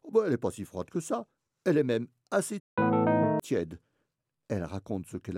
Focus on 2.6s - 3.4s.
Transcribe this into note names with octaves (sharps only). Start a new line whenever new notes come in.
A2 E3 B3 B4
A4
D#4
D#3 A3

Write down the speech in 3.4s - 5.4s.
tiède. Elle raconte ce qu'elle